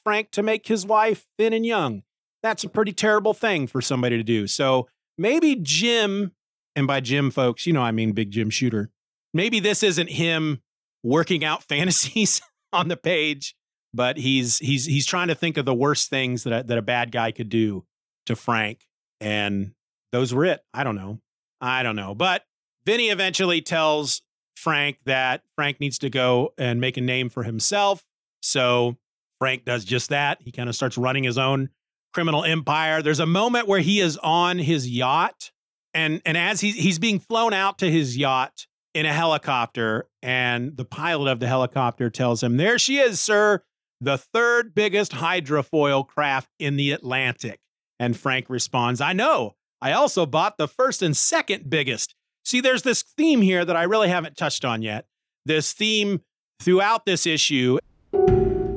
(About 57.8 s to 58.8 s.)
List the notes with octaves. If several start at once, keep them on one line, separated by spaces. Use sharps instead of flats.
F#4 G4 F#5
A1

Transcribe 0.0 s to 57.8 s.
Frank to make his wife thin and young that's a pretty terrible thing for somebody to do. So maybe Jim, and by Jim, folks, you know, I mean Big Jim Shooter, maybe this isn't him working out fantasies on the page, but he's he's he's trying to think of the worst things that a, that a bad guy could do to Frank, and those were it. I don't know, I don't know, but Vinny eventually tells Frank that Frank needs to go and make a name for himself. So Frank does just that. He kind of starts running his own criminal empire. There's a moment where he is on his yacht, and and as he's he's being flown out to his yacht in a helicopter, and the pilot of the helicopter tells him, "There she is, sir, the third biggest hydrofoil craft in the Atlantic." And Frank responds, "I know. I also bought the first and second biggest." See, there's this theme here that I really haven't touched on yet. This theme throughout this issue,